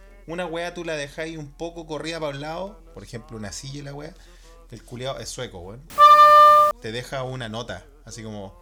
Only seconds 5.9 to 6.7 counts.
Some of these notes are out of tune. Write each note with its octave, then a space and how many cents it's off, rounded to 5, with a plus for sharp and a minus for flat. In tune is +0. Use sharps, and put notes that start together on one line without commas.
D5 +30